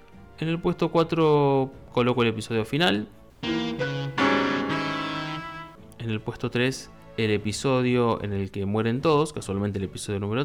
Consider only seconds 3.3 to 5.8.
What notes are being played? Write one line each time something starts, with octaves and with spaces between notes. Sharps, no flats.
D#2 E3 A#3
C#3 B4 F#6
G#2 F#3 G3 B3 C#4 D4 C#6
D#3 E4